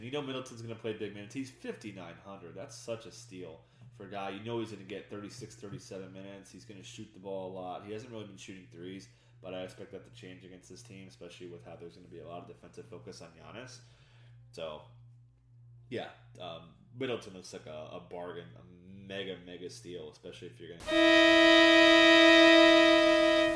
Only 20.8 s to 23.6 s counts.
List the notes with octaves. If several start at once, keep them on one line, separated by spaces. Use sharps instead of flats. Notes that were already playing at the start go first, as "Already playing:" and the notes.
E4 D#5